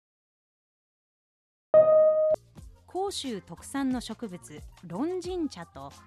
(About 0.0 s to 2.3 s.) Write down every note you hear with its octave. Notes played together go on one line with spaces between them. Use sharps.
D#5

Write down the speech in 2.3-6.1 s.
広州特産の植物論人茶と